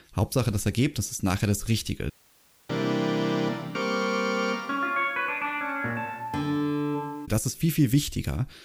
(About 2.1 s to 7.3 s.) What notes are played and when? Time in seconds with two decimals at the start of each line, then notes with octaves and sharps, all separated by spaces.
2.69 C3 E3 G3 A#3 D4
3.75 G3 A#3 C4 C#6 D6 F6
4.69 C#4
4.83 F4
4.96 C#5
5.16 B4
5.28 D4
5.41 D4
5.61 C#4
5.84 A#2
5.97 A5
6.34 D3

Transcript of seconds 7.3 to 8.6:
Das ist viel, viel wichtiger,